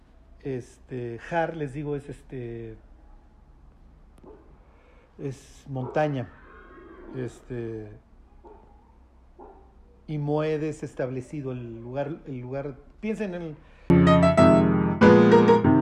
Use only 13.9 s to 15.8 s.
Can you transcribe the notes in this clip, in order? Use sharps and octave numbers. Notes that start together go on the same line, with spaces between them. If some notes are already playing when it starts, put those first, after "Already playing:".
Already playing: F2 C#3 F3
D#5
E5
F2 C3 D#3 G#3 E5
A#2 F3 G#3 B3 B4
A#4
A#4
C3 D#3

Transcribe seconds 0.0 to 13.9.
este, Har, les digo, es este, es montaña. Este, y Moed es establecido, el lugar, el lugar, piensen en el,